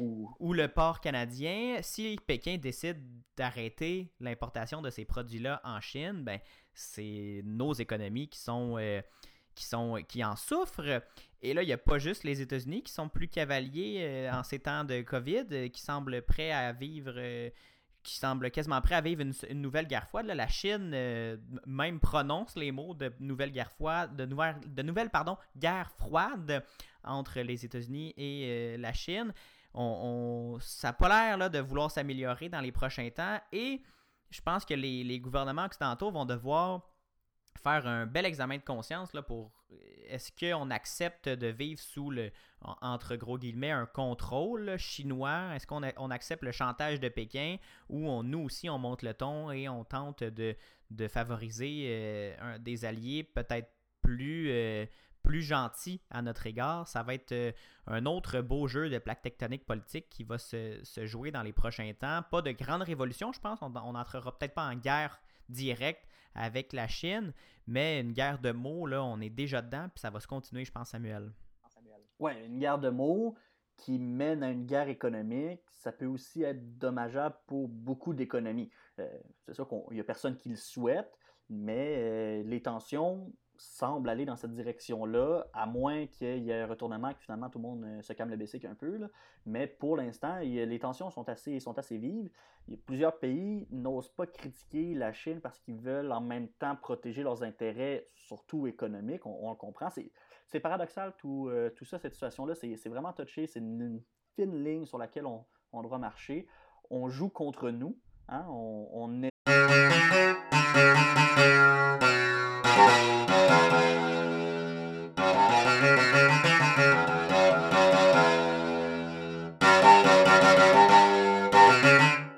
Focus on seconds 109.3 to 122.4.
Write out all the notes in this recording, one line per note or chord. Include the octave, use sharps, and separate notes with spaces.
C#3
C#3
E3
F#3
D3
C#3
D3
D3
C#3
B2
A#2
G2
A#2
F#2
E2
E2
F#2
G2
A#2
B2
C#3
B2
C#3
D3
E3
D3
C#3
E2
E2
F#2
E2
F#2
F#2
E2
F#2
G2
F#2
F#2
F#2
F#2
G2
G2
G2
B2
C#3
D3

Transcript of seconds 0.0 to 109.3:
Ou... le porc canadien. Si Pékin décide d'arrêter l'importation de ces produits-là en Chine, ben, c'est nos économies qui sont qui, sont, qui en souffrent. Et là, il n'y a pas juste les États-Unis qui sont plus cavaliers euh, en ces temps de COVID, euh, qui semblent prêts à vivre, euh, qui semblent quasiment prêts à vivre une, nouvelle guerre froide. la Chine même prononce les mots de nouvelle guerre froide, de nouvelle, de nouvelle pardon, guerre froide entre les États-Unis et la Chine. On, ça n'a pas l'air de vouloir s'améliorer dans les prochains temps et je pense que les, les gouvernements occidentaux vont devoir faire un bel examen de conscience pour est-ce qu'on accepte de vivre sous le, entre gros guillemets, un contrôle chinois? Est-ce qu'on on accepte le chantage de Pékin ou on, nous aussi on monte le ton et on tente de, de favoriser euh, des alliés peut-être plus, euh, plus gentils à notre égard? Ça va être euh, un autre beau jeu de plaque tectonique politique qui va se, jouer dans les prochains temps. Pas de grande révolution, je pense. On n'entrera peut-être pas en guerre directe avec la Chine, mais une guerre de mots, là, on est déjà dedans, puis ça va se continuer, je pense, Samuel. Oui, une guerre de mots qui mène à une guerre économique, ça peut aussi être dommageable pour beaucoup d'économies. Euh, c'est sûr qu'il n'y a personne qui le souhaite, mais euh, les tensions semble aller dans cette direction-là, à moins qu'il y ait un retournement, que finalement tout le monde euh, se calme le basic un peu. Mais pour l'instant, les tensions sont assez, sont assez vives. plusieurs pays n'osent pas critiquer la Chine parce qu'ils veulent en même temps protéger leurs intérêts, surtout économiques. On, le comprend. C'est paradoxal tout, euh, tout ça, cette situation-là. C'est vraiment touché. C'est une, fine ligne sur laquelle on, on doit marcher. On joue contre nous Hein, on,